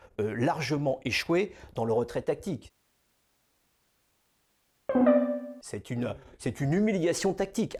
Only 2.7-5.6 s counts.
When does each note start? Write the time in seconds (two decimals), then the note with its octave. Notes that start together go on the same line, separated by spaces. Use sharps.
4.89 C5
4.95 B3
5.01 C4
5.06 D5